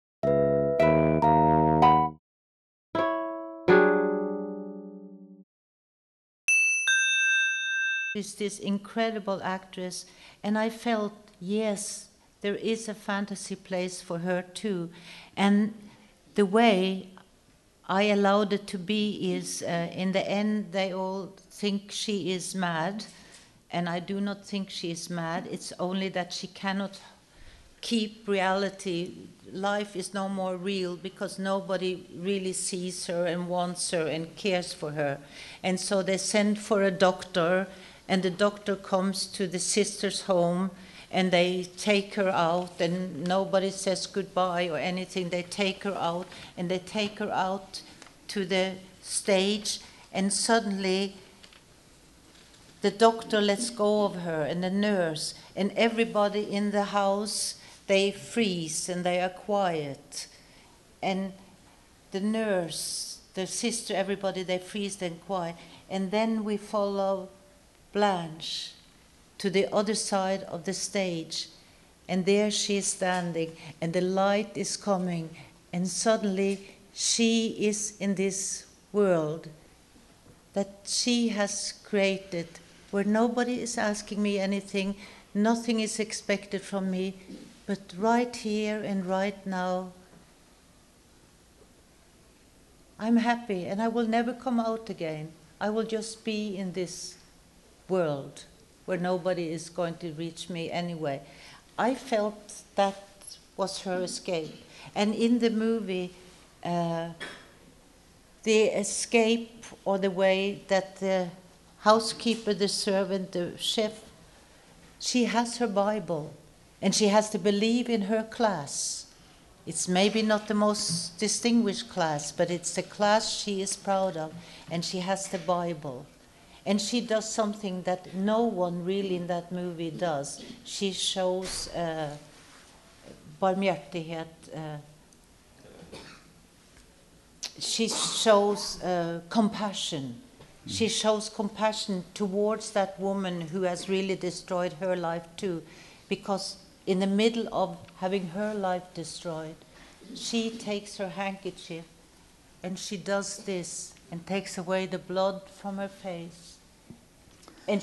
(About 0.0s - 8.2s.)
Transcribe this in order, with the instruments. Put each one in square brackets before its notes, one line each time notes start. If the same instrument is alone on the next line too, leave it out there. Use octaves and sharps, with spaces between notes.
[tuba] C#2 [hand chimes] B4 E5
[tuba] D#2 [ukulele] B4 E5 [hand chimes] D7
[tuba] D#2 [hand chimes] F5 A#5
[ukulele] F#5 B5
[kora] E4 C#5
F#3 G3 D4 G#4
[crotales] E7
G6